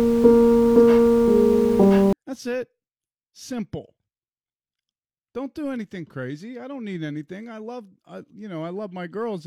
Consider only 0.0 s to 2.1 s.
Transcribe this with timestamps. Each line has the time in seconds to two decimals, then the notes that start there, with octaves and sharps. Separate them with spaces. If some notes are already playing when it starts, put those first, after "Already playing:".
Already playing: A#3
0.24 A#3
0.76 A#3
1.27 G#3
1.79 G3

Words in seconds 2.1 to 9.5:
That's it. Simple. Don't do anything crazy. I don't need anything. I love, I, you know, I love my girls.